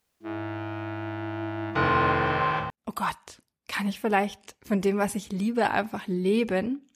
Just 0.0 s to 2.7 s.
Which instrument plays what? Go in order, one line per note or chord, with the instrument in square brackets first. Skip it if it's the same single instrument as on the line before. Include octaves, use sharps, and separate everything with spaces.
[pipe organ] G#2 [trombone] E4
[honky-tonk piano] F1 [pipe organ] D#2 A2 C4 [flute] C6